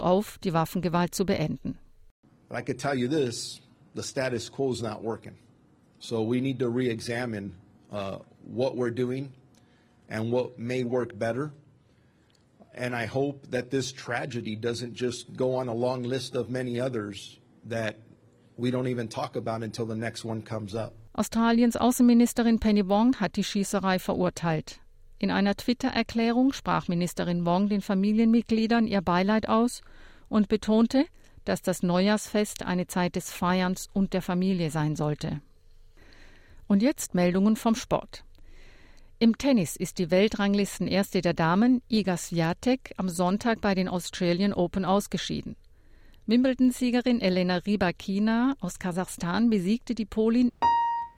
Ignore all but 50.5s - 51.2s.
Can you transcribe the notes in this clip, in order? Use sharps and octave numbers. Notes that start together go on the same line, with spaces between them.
A#5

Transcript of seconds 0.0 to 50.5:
auf, die Waffengewalt zu beenden. I could tell you this, the status quo is not working. So we need to re-examine uh, what we're doing and what may work better. And I hope that this tragedy doesn't just go on a long list of many others that we don't even talk about until the next one comes up. Australiens Außenministerin Penny Wong hat die Schießerei verurteilt. In einer Twitter-Erklärung sprach Ministerin Wong den Familienmitgliedern ihr Beileid aus und betonte, dass das Neujahrsfest eine Zeit des Feierns und der Familie sein sollte. Und jetzt Meldungen vom Sport. Im Tennis ist die Weltranglistenerste der Damen, Iga Swiatek, am Sonntag bei den Australian Open ausgeschieden. Wimbledon-Siegerin Elena Rybakina aus Kasachstan besiegte die Polin